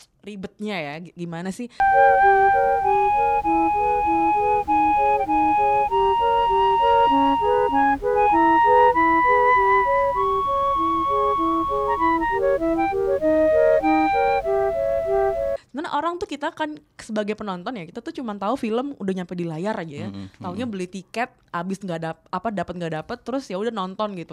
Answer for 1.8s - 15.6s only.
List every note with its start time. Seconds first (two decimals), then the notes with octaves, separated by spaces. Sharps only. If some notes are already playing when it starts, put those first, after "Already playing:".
Already playing: G5
1.91 A#4 C#5
2.22 G4
2.53 A#4 C#5
2.82 G4 G#5
3.13 A#4 C#5
3.43 E4 G#5
3.74 G#4 B4
4.05 E4
4.35 G#4 B4
4.66 D#4 G#5
4.97 G#4 C#5
5.19 G5
5.27 D#4 G#5
5.58 G#4 C#5
5.88 G4 A#5
6.19 A#4 C#5
6.50 G4
6.80 A#4 C#5
7.10 C#4
7.41 G#4 B4
7.72 C#4 G#5
8.01 G#4 B4
8.13 G#5
8.28 B5
8.32 E4 A#5
8.63 G#4 B4
8.94 E4 B5
9.25 G#4 B4
9.55 G4
9.86 C#5
10.15 G4 C#6
10.47 C#5
10.77 E4
11.07 G#4 C#5
11.38 E4
11.69 G#4 C#5
11.87 A#5
11.99 E4 B5
12.19 A#5
12.30 G4 A#4
12.40 C#5
12.60 E4 E5
12.75 G5
12.91 G4 A#4
13.06 C#5
13.22 D#4 D#5
13.52 A#4 C#5
13.82 D#4 G5
14.12 A#4 C#5
14.44 G4 E5
14.74 C#5
15.04 G4
15.35 C#5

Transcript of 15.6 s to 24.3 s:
Sebenarnya orang tuh kita kan sebagai penonton ya kita tuh cuma tahu film udah nyampe di layar aja ya. Taunya beli tiket abis nggak dap apa dapat nggak dapet terus ya udah nonton gitu.